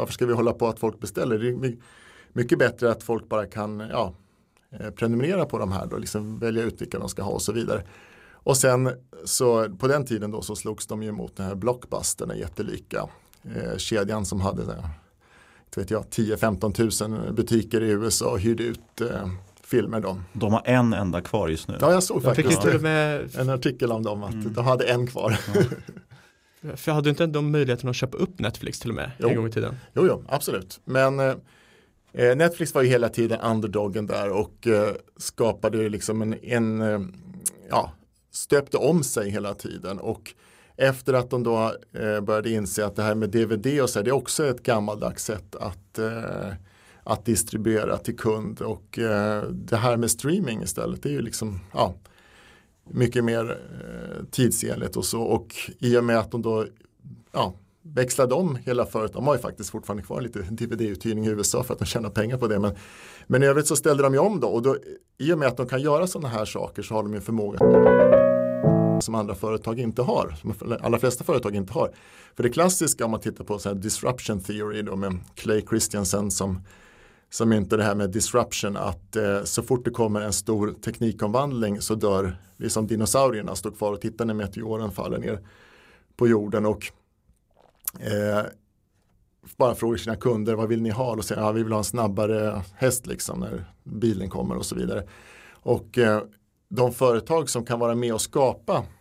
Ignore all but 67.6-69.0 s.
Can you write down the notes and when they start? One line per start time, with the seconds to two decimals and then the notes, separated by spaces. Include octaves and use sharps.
67.61 B2 F#3 A4 B4
67.74 A4 B4
67.86 B4 C#5
67.99 C5 D5
68.12 C#5 D#5
68.63 A2 E3